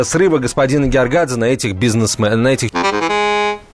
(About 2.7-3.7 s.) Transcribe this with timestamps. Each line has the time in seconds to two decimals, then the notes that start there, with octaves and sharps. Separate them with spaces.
2.74 F2
2.83 G3
2.92 G#2
3.01 E3
3.09 G#3